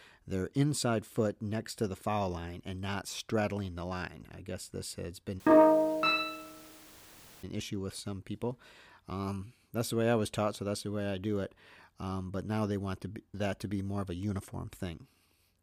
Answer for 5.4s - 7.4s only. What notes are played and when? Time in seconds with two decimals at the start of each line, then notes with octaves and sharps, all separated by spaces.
5.47 D#4
6.03 E6